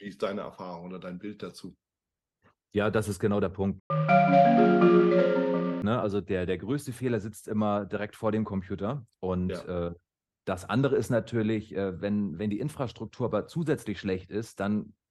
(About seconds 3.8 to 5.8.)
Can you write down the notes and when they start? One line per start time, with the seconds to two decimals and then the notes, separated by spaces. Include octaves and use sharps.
3.90 D#3
4.09 F#3 C#5 F5
4.27 C#4
4.32 C#5 F5
4.45 A#3
4.57 F4 G#4
4.64 F#3
4.81 F3 F4 G#4
5.00 F3
5.11 C#5
5.18 C4 G#4 C5
5.36 C4
5.54 F3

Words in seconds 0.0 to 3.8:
wie ist deine Erfahrung oder dein Bild dazu? Ja, das ist genau der Punkt.